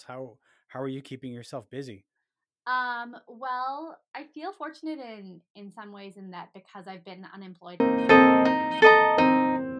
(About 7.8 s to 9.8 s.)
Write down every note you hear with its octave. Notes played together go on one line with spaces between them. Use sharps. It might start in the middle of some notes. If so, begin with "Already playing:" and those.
Already playing: A#3 C4 D#4
C4 A4 D#5 A#5
D#4
A4 D#5 A#5
C4 D#4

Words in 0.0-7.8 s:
How how are you keeping yourself busy um, well, I feel fortunate in in some ways in that because I've been unemployed